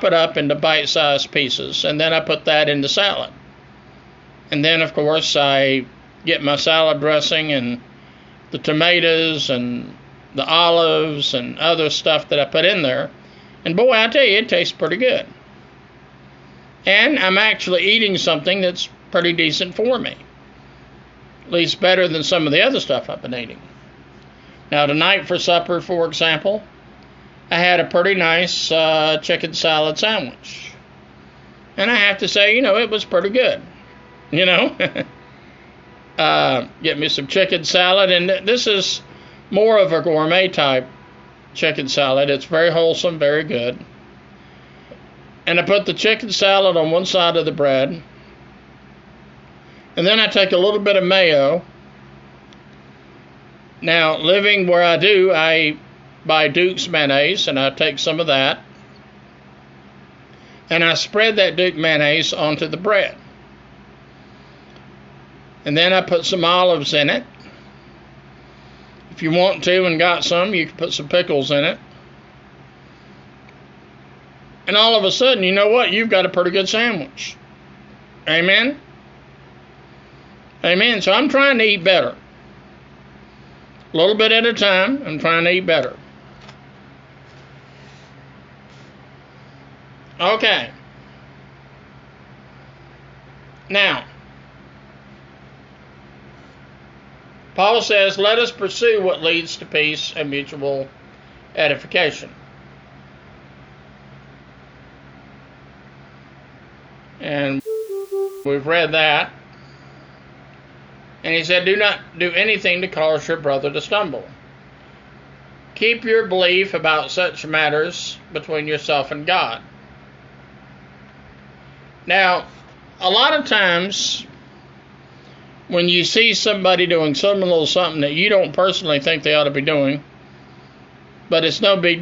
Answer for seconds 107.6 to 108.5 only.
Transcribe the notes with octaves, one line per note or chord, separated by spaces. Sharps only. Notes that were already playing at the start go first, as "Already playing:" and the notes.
A4
G4
G4